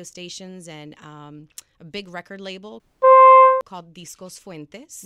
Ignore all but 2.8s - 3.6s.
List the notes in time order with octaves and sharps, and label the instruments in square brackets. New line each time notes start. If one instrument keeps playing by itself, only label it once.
[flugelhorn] C5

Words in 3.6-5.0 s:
called Discos Fuentes.